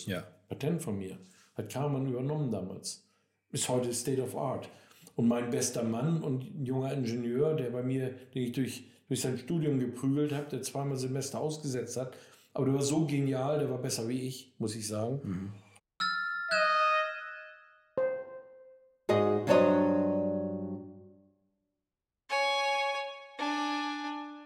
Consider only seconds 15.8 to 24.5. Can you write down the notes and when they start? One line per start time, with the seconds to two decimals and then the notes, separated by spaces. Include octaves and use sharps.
16.00 E6 F6 A6
16.51 D#5 F#6 G#6 E7
17.98 C5
19.09 G#2 F#4 G#4 D#5
19.47 G2 F#3 D4 C5 C#5 D#5
22.29 C#5 G#5
23.38 D4 G#5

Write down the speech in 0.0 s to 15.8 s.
Ja. Patent von mir. Hat Karmann übernommen damals. Ist heute State of Art. Und mein bester Mann und ein junger Ingenieur, der bei mir, den ich durch durch sein Studium geprügelt habe, der zweimal Semester ausgesetzt hat. Aber der war so genial, der war besser wie ich, muss ich sagen. Mhm.